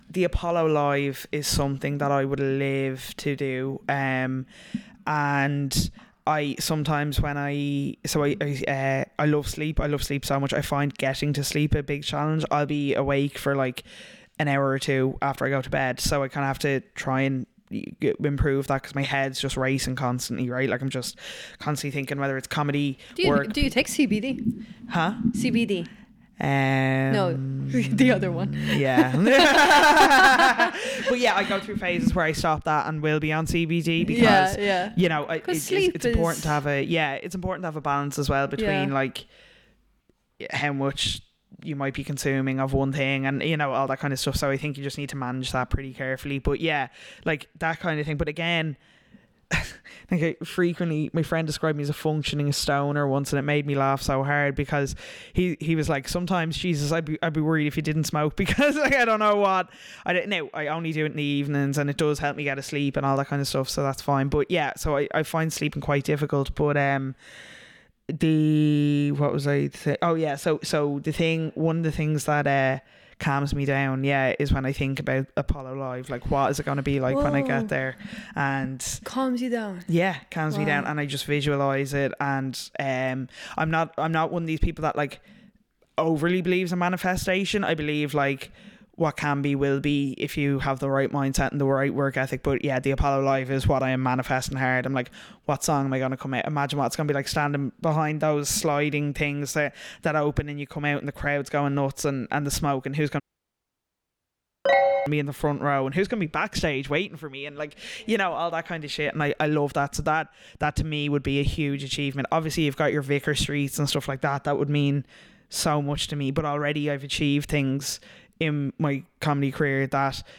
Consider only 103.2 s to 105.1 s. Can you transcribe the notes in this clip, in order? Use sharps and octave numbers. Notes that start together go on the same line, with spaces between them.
C#5 F5 G5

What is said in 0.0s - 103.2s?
the Apollo Live is something that I would live to do. Um, and I sometimes when I so I I, uh, I love sleep. I love sleep so much. I find getting to sleep a big challenge. I'll be awake for like an hour or two after I go to bed, so I kind of have to try and improve that because my head's just racing constantly right like i'm just constantly thinking whether it's comedy Do you work do you take CBD? huh CBD? um, No, the other one. Yeah. but yeah, I go through phases where I stop that and will be on CBD because Yeah, yeah. you know, it- it's, it's important is- to have a yeah, it's important to have a balance as well between Yeah. like how much you might be consuming of one thing and you know all that kind of stuff. So I think you just need to manage that pretty carefully. But yeah, like that kind of thing. But again, like I frequently my friend described me as a functioning stoner once and it made me laugh so hard because he he was like sometimes Jesus I'd be I'd be worried if you didn't smoke because like I don't know what I don't know I only do it in the evenings and it does help me get to sleep and all that kind of stuff so that's fine but yeah so I, I find sleeping quite difficult but um the what was I say? Oh yeah, so so the thing one of the things that uh calms me down, yeah, is when I think about Apollo Live. Like what is it gonna be like when I get there? And Calms you down. yeah, calms me down and I just visualize it and um I'm not I'm not one of these people that like overly believes in manifestation. I believe like what can be will be if you have the right mindset and the right work ethic. But yeah, the Apollo Live is what I am manifesting hard. I'm like, what song am I to come out? Imagine what it's to be like standing behind those sliding things that, that open and you come out and the crowd's going nuts and, and the smoke and who's to